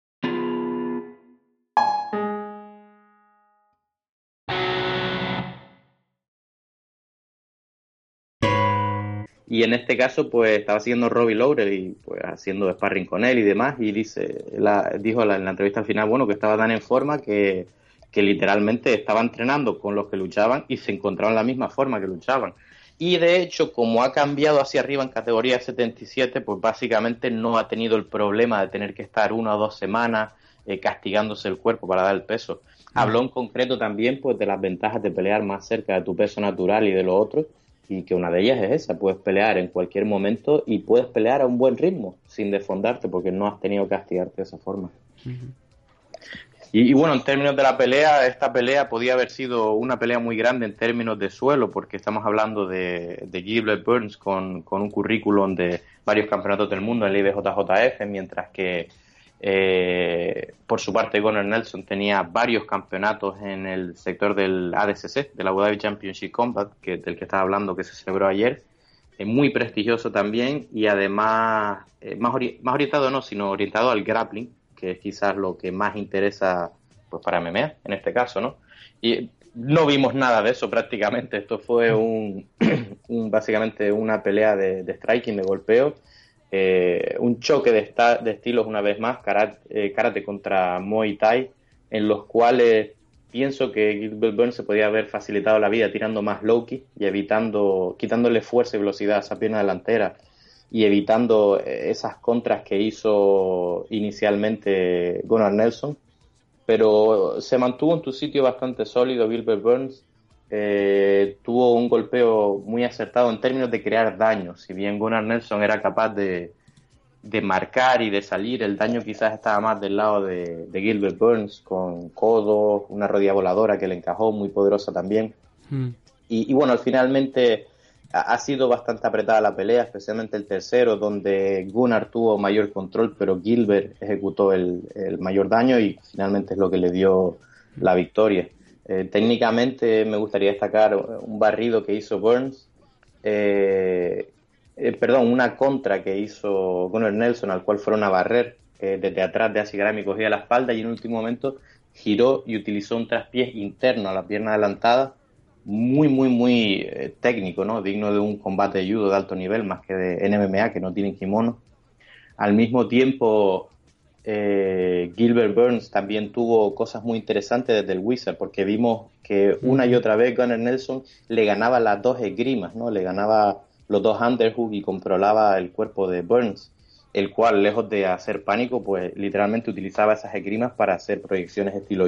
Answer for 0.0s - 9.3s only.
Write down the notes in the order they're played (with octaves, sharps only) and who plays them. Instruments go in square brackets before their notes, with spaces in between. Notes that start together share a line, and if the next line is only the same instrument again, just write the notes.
[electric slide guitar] B3 F4 G#4
[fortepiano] G#5
G#3
[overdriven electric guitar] C2 F#3
[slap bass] G#2 [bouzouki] B4 C#5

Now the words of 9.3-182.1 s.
Y en este caso, pues estaba haciendo Robbie Lawler y pues haciendo sparring con él y demás. Y dice, la, dijo la- en la entrevista al final, bueno, que estaba tan en forma que, que literalmente estaba entrenando con los que luchaban y se encontraban la misma forma que luchaban. Y de hecho, como ha cambiado hacia arriba en categoría 77, pues básicamente no ha tenido el problema de tener que estar una o dos semanas eh, castigándose el cuerpo para dar el peso. Habló en concreto también pues de las ventajas de pelear más cerca de tu peso natural y de lo otro, y que una de ellas es esa, puedes pelear en cualquier momento y puedes pelear a un buen ritmo, sin desfondarte, porque no has tenido que castigarte de esa forma. Y, bueno, en términos de la pelea, esta pelea podía haber sido una pelea muy grande en términos de suelo, porque estamos hablando de, Gilbert Burns con, con un currículum de varios campeonatos del mundo en el IBJJF, mientras que eh, por su parte, Gunnar Nelson tenía varios campeonatos en el sector del ADCC, del Abu Dhabi Championship Combat, que, del que estaba hablando, que se celebró ayer. Muy prestigioso también y además eh, más, más orientado no, sino orientado al grappling, que es quizás lo que más interesa pues para MMA en este caso, ¿no? Y no vimos nada de eso prácticamente. Esto fue un, básicamente una pelea de, striking, de golpeo eh, un choque de, de, estilos una vez más, karate, eh, karate, contra Muay Thai, en los cuales pienso que Gilbert Burns se podía haber facilitado la vida tirando más low y evitando, quitándole fuerza y velocidad a esa pierna delantera y evitando eh, esas contras que hizo inicialmente Gunnar Nelson. Pero se mantuvo en tu sitio bastante sólido Gilbert Burns eh, tuvo un golpeo muy acertado en términos de crear daño. Si bien Gunnar Nelson era capaz de, de marcar y de salir, el daño quizás estaba más del lado de, de Gilbert Burns, con codo, una rodilla voladora que le encajó, muy poderosa también. Hmm. Y, y, bueno, finalmente ha, sido bastante apretada la pelea, especialmente el tercero, donde Gunnar tuvo mayor control, pero Gilbert ejecutó el, mayor daño y finalmente es lo que le dio la victoria. Eh, técnicamente me gustaría destacar un barrido que hizo Burns, eh, eh, perdón, una contra que hizo Gunnar Nelson, al cual fueron a barrer desde atrás de Asigrami, cogía la espalda y en último momento giró y utilizó un traspiés interno a la pierna adelantada, muy, muy, muy técnico, ¿no? Digno de un combate de judo de alto nivel, más que de NMA, que no tienen kimono. Al mismo tiempo, eh, Gilbert Burns también tuvo cosas muy interesantes desde el Wizard, porque vimos que una y otra vez Gunnar Nelson le ganaba las dos esgrimas, ¿no? Le ganaba los dos underhook y controlaba el cuerpo de Burns, el cual, lejos de hacer pánico, pues literalmente utilizaba esas esgrimas para hacer proyecciones estilo